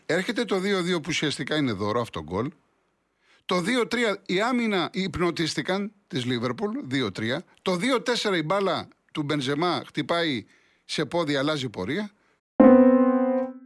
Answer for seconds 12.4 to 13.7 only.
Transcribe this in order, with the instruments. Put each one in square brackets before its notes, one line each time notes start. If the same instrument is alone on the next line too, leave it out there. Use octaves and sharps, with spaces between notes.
[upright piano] B3 C4